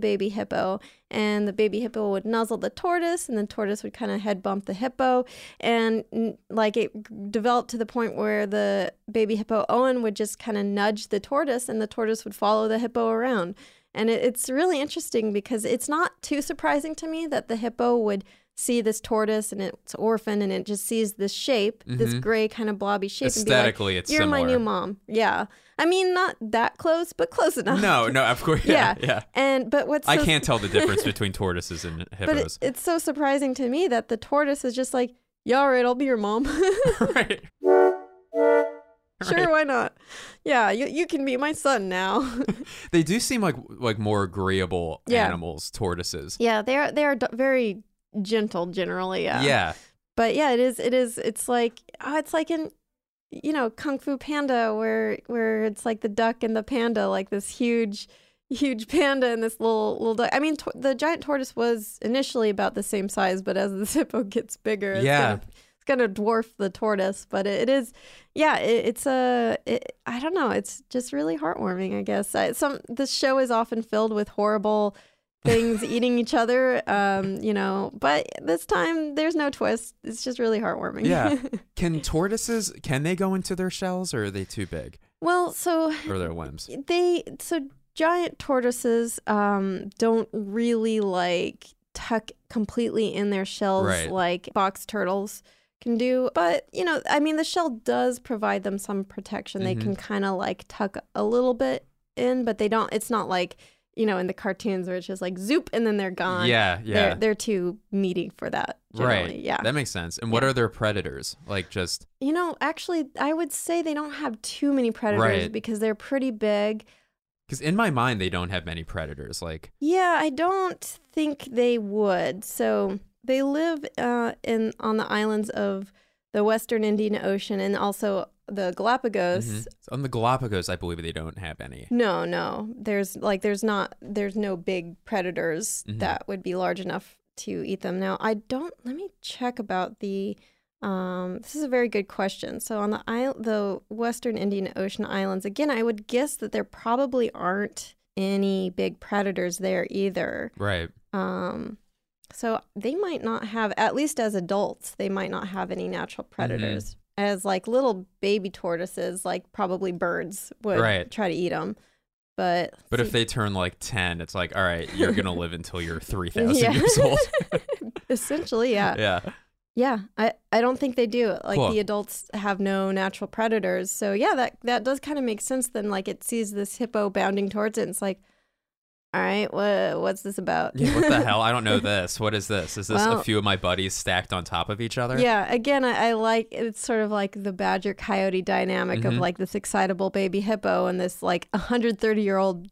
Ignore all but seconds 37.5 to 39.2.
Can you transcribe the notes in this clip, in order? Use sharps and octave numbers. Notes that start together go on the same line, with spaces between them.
D4 F#4 A#4 E5
D4 A#4 E5